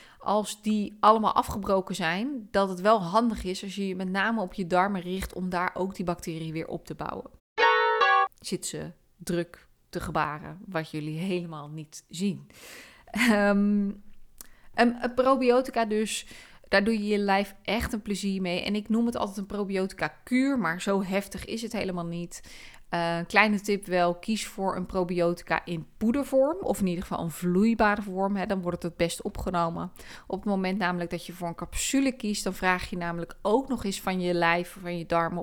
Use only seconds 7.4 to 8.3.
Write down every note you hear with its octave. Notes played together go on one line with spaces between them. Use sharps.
A4 B4 C#5 A#5
G4 B4 C#5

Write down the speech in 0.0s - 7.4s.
als die allemaal afgebroken zijn, dat het wel handig is als je je met name op je darmen richt om daar ook die bacteriën weer op te bouwen.